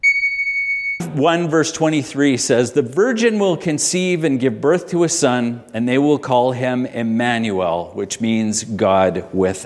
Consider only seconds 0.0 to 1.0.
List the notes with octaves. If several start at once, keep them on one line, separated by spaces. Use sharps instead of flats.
C#7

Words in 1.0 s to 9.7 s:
1, verse 23 says, The virgin will conceive and give birth to a son, and they will call him Emmanuel, which means God with